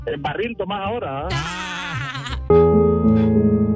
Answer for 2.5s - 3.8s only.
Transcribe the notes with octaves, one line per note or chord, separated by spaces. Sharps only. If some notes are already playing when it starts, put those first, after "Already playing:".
Already playing: E2 G#4
A3
A2
G#3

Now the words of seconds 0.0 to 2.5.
El barril tomás ahora, ¿ah?